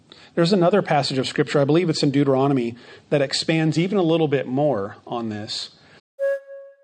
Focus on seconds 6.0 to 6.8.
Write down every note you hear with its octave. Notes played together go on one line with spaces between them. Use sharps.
C#5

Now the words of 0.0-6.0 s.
There's another passage of Scripture, I believe it's in Deuteronomy, that expands even a little bit more on this.